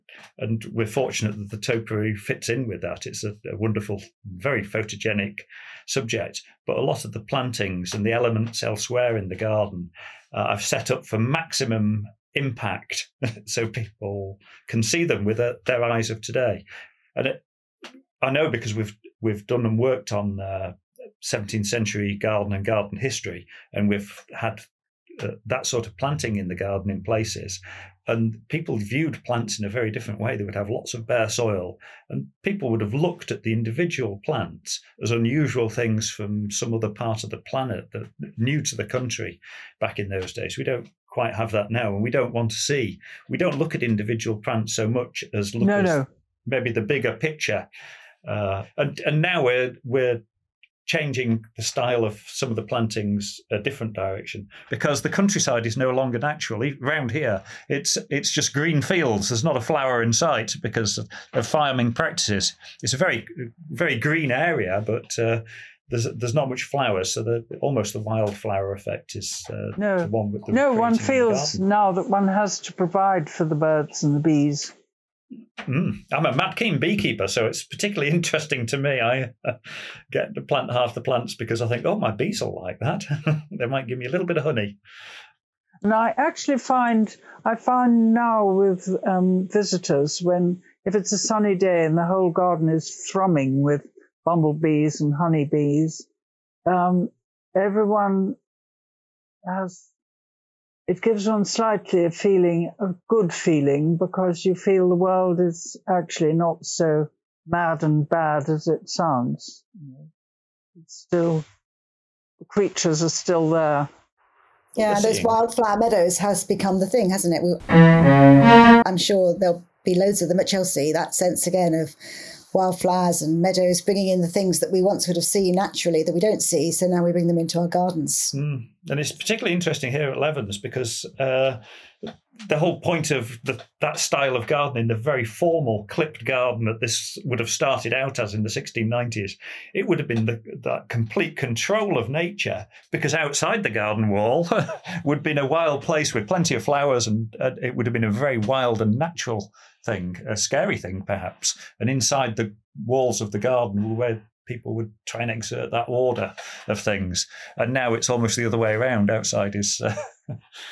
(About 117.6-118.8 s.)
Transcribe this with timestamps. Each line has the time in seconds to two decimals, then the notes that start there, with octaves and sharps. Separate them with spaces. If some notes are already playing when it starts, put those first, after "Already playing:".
117.73 E3
118.05 C#3
118.43 A#3